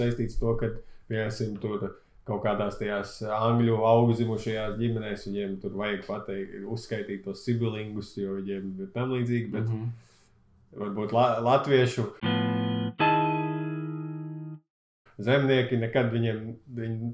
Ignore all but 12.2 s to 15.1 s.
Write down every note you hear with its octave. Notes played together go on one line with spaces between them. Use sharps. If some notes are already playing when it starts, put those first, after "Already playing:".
A2 F3 B3
D#3 E4 G#4 D#5 A5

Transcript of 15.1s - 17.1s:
zemnieki nekad viņiem, viņi,